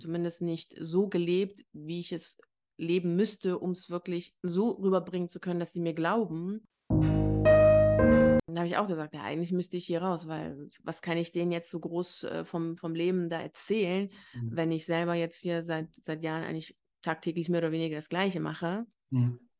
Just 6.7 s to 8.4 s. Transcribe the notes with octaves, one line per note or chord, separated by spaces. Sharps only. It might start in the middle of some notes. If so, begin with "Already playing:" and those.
G#1 G#2 D#3
D#5
D#2 D#3 C5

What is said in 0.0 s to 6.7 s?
zumindest nicht so gelebt, wie ich es leben müsste, um es wirklich so rüberbringen zu können, dass die mir glauben.